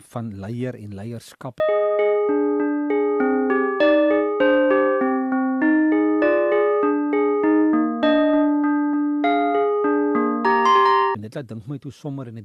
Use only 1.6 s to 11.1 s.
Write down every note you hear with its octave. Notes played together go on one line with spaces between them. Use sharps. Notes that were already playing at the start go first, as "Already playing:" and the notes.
Already playing: D#5
G#4
G#4
D4
D4
G#4
C4
G4
D#4 D5
G#4
D4 C5
G4
C4
C4
D#4
G#4
F4 D5
G#4
D4
G#4
D#4
A#3
D4 D#5
D4
D4
D4
G#4 F5
G#4
D4
A#3
G4 A#5
C6
G4
A#5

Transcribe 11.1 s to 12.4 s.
en dit laat dink my toe sommer en ek